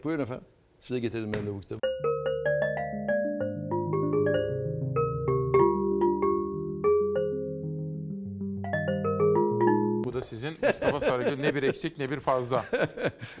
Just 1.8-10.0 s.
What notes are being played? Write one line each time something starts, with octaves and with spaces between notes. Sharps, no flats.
D2 C5
D3 A#4
D2
C5
D2
D3 D5
G#3 D#5
D2 F5
G#3
A#3 D5
D4
G#2 C5
D#3
G#2 F4
D#3
G4
D4
G#4
G#2
D5
D2 C5
C3
D#3
C3
D2 A#4
D2
C3 G4
D2
G4
G3 F4
G3
D4
F4
D4
F2 G4
G3
D#3
G3
F2 G#4
G3
D#3 C5
C4
D#3
D#3
D#3
G3
G3
G2
G3
G2
F5
D#3 D#5
G3 C5
G2 A#4
D#3 G#4
G#3 F4
A#2
F4
G#3 D#4
G#3